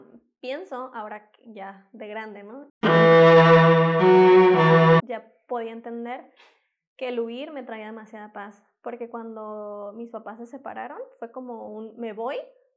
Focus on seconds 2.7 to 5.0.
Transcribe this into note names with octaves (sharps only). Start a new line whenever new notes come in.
E3
F#3
E3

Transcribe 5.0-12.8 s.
Ya podía entender que el huir me traía demasiada paz. Porque cuando mis papás se separaron, fue como un me voy